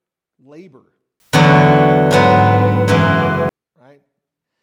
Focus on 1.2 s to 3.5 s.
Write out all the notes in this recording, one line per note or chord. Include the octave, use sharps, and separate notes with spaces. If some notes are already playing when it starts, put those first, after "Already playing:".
E2 D3 F#3 B3 F#4
G#2 F#3 B3
F#2 C#3 E3 G#3